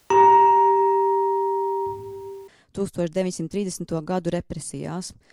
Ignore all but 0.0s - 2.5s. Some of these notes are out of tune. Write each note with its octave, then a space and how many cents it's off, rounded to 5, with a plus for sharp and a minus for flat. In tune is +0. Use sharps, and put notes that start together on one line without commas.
G4 +0 A#5 +10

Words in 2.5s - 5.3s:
1930. gadu represijās,